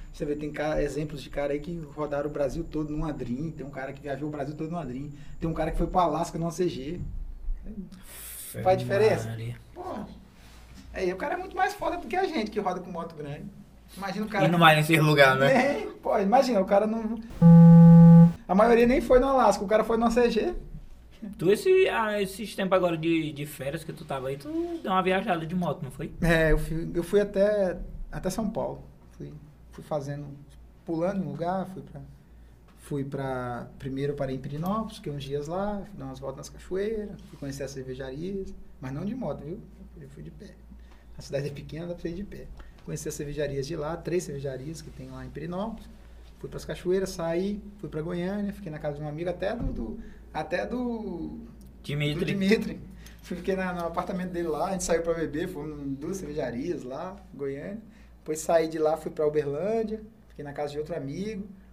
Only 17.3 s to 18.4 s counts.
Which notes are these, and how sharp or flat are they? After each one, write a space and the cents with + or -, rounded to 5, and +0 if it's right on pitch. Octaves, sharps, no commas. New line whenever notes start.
E3 +30